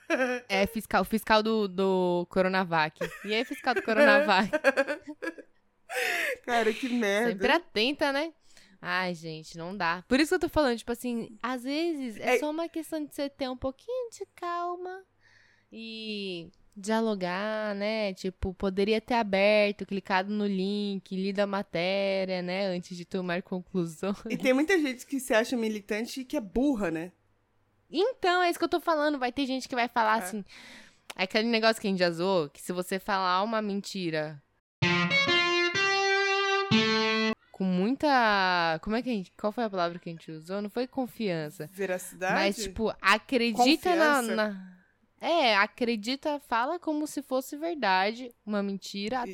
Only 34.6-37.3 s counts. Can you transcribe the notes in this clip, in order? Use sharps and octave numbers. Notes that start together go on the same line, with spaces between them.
F3
C#5
F4
G4
A3